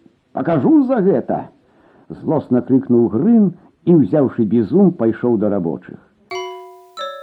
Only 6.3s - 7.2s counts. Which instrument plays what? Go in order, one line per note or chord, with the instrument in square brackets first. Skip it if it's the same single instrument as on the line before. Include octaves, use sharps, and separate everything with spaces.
[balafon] F#4 [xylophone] F5 B5
[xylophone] C#5 D5 E6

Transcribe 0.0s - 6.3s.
пакажу за гэта. Злосна крыкнуў грын і, ўзяўшы бізун, пайшоў да рабочых.